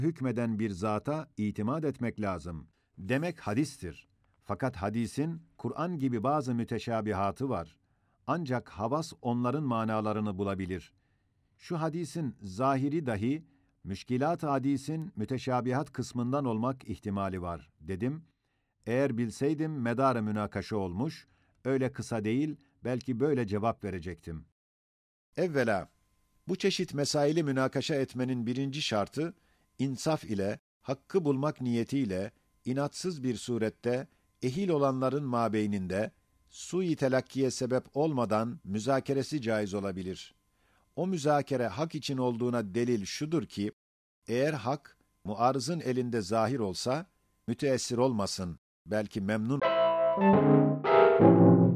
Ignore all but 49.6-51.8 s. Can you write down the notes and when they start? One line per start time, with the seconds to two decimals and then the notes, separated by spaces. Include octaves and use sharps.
49.62 C5 E5 B5
50.17 G3 A5
50.33 D3 G#3 C4
50.84 G4 G#4 A#4 B4 E5 F5
51.20 A2 C3 E3 F3 C4 C#4